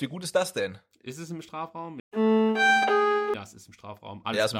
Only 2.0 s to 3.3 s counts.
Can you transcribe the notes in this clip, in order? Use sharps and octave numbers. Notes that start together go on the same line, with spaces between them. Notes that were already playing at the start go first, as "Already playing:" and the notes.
A3
G5
G#4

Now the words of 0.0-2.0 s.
Wie gut ist das denn? Ist es im Strafraum?